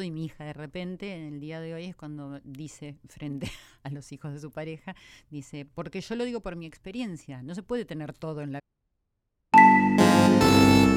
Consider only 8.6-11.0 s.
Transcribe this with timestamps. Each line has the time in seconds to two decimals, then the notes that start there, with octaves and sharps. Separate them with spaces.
9.54 G1 A5 B6
9.98 G#2 F3 G#3
10.41 G1 C2 A4 E6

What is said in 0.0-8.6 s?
Y mi hija de repente, en el día de hoy, es cuando dice frente a los hijos de su pareja, dice, porque yo lo digo por mi experiencia, no se puede tener todo en la